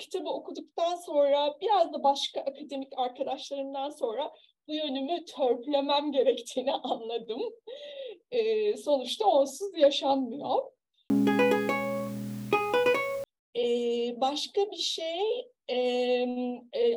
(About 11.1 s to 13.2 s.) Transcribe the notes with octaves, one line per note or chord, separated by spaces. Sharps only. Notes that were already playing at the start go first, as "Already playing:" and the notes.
Already playing: B2 G#3 C#4
G#4
B4
G#4
C#5
G#4
B4
B4
C#5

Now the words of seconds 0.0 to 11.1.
kitabı okuduktan sonra biraz da başka akademik arkadaşlarımdan sonra bu yönümü törpülemem gerektiğini anladım. E, sonuçta onsuz yaşanmıyor.